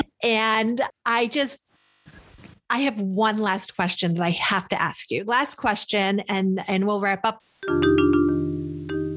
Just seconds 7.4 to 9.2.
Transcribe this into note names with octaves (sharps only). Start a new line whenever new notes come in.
G4
F2 C3 D#3 D4 F4
D#4 G4
D4 F4
D4 F4
F2 D#3
F2 D#3 D#4 G4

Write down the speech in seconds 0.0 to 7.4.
and I just, I have one last question that I have to ask you. Last question, and and we'll wrap up.